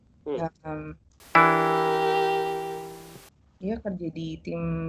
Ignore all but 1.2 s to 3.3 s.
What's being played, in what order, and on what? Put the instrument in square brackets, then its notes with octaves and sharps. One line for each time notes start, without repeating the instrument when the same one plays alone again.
[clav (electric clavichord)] E3 D4 E4 [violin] G4 A#4